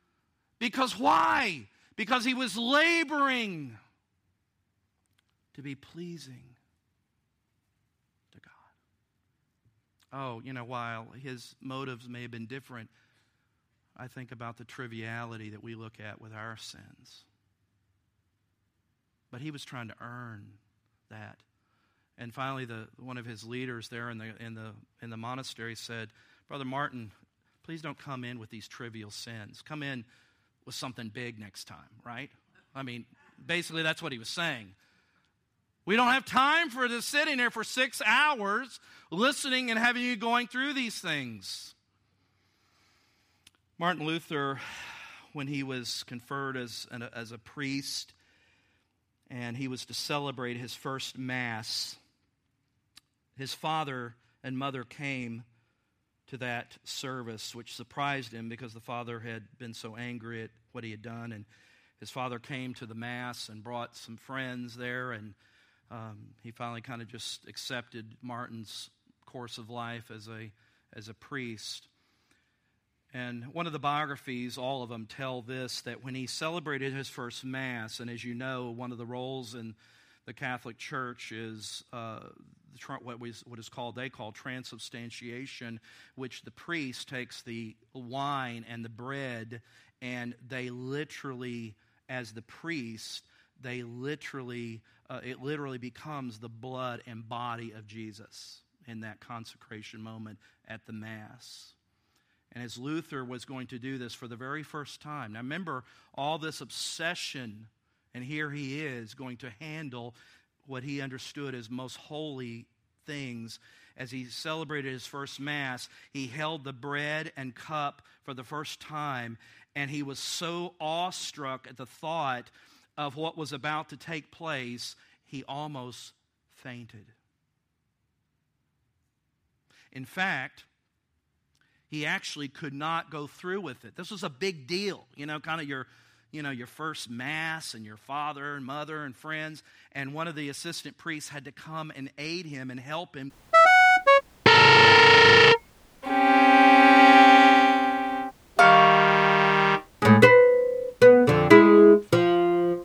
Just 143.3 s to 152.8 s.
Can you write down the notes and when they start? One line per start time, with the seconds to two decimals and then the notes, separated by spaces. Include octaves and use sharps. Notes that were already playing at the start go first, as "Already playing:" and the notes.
143.54 E5
143.66 F#5
144.07 C#5
144.47 A4 A#4
146.07 C4 C#4 G4
148.59 D#3 G3 F5 C#6
150.02 A2 G#3
150.22 B4 C5
151.02 B3
151.27 F2 D3
151.50 G#3 E4
152.13 F3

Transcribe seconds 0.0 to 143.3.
Because why? Because he was laboring to be pleasing to God. Oh, you know, while his motives may have been different, I think about the triviality that we look at with our sins. But he was trying to earn that. And finally, the, one of his leaders there in the, in, the, in the monastery said, Brother Martin, please don't come in with these trivial sins. Come in with something big next time, right? I mean, basically, that's what he was saying. We don't have time for this sitting there for six hours listening and having you going through these things. Martin Luther, when he was conferred as, an, as a priest and he was to celebrate his first Mass, his father and mother came to that service, which surprised him because the father had been so angry at what he had done. And his father came to the Mass and brought some friends there, and um, he finally kind of just accepted Martin's course of life as a, as a priest. And one of the biographies, all of them tell this that when he celebrated his first Mass, and as you know, one of the roles in the Catholic Church is uh, what, what is called, they call transubstantiation, which the priest takes the wine and the bread and they literally, as the priest, they literally, uh, it literally becomes the blood and body of Jesus in that consecration moment at the Mass. And as Luther was going to do this for the very first time, now remember all this obsession, and here he is going to handle what he understood as most holy things. As he celebrated his first Mass, he held the bread and cup for the first time, and he was so awestruck at the thought of what was about to take place, he almost fainted. In fact, he actually could not go through with it. This was a big deal, you know, kind of your you know, your first mass and your father and mother and friends. And one of the assistant priests had to come and aid him and help him